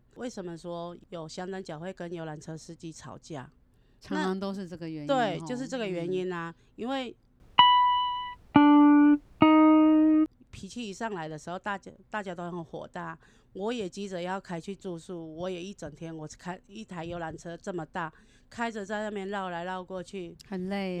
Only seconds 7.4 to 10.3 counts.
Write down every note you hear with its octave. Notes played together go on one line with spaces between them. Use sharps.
B5
D4
D#4